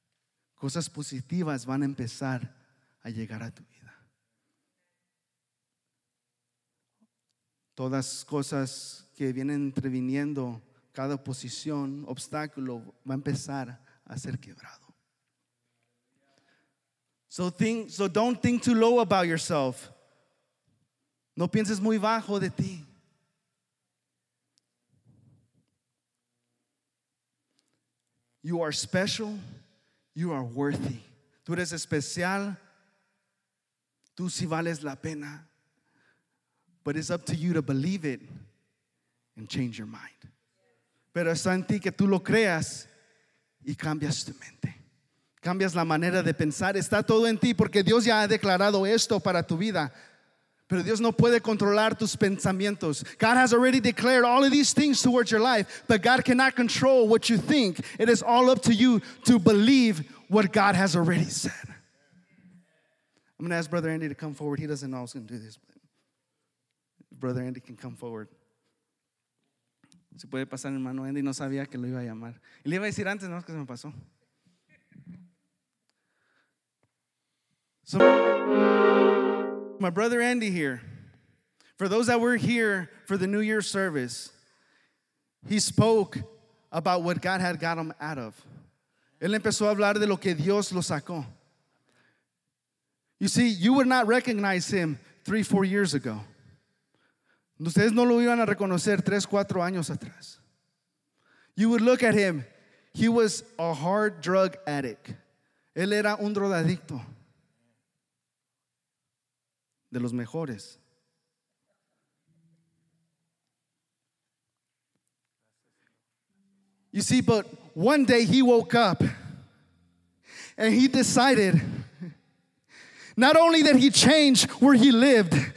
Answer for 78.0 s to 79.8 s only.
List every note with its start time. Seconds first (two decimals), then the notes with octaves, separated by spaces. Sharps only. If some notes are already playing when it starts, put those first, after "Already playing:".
Already playing: G#3 C4 F4 A#4 C#5
78.49 G#3 C4 G4 A#4